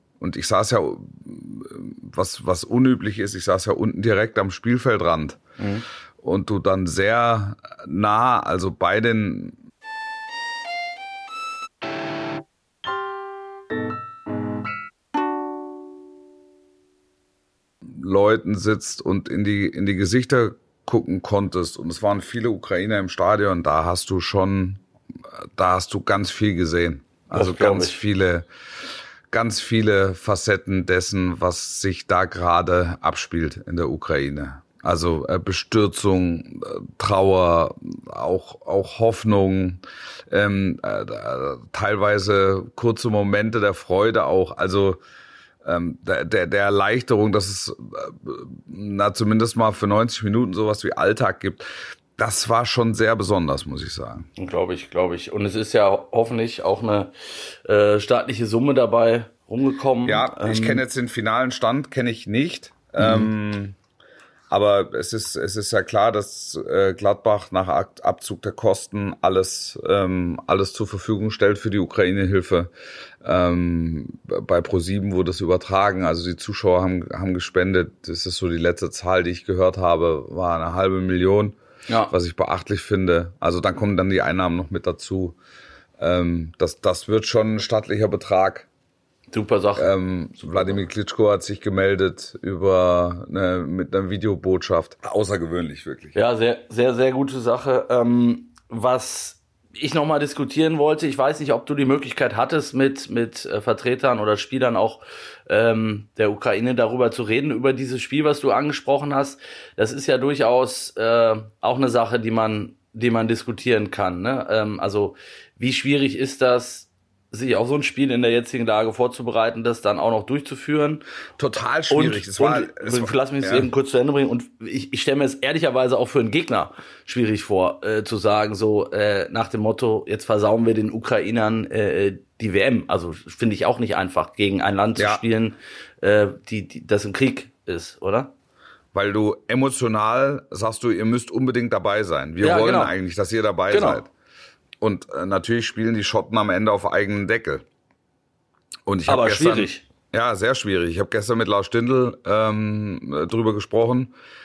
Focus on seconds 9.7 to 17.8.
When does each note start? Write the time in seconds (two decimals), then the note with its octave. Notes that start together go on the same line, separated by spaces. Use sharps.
9.84 A5
10.30 A#5
10.66 F5
10.99 G5
11.29 E6
11.83 D3 E4 G4 C#5 E5
12.84 G4 C6 F6 A6 G7
13.70 G#2 B2 A4 A6 A#6
13.90 E6
14.26 G#2 B2 G#3
14.65 E6 F6 B6 C#7 D#7 E7
15.14 D4 F#4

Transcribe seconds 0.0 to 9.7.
und ich saß ja, was, was unüblich ist, ich saß ja unten direkt am Spielfeldrand. Mhm. Und du dann sehr nah, also bei den